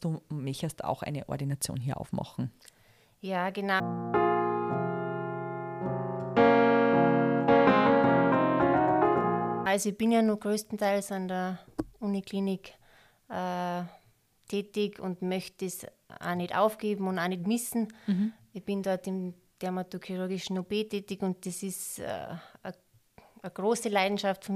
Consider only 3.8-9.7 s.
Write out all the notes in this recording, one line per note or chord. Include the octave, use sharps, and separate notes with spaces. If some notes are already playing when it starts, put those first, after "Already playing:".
Already playing: A#2 F3
F4 G#4
C3 F3
C3 F#3
A#3 C#4
C#3 F3
A#3 C#4
G#3 C4
A#3 C#4
C3 F3 A#3 C#4
C4 D#4
C#4 F4
D#4 F#4
D#4 F#4
F4 G#4
A#2 F3 F4 G#4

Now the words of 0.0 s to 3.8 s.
du möchtest auch eine Ordination hier aufmachen? Ja, genau.